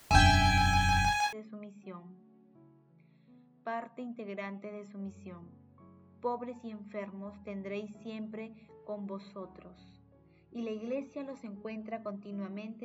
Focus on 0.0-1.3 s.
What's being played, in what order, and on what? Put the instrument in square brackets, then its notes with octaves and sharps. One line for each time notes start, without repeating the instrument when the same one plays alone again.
[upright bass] E1 F#2 [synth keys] E5 G5 [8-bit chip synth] G#5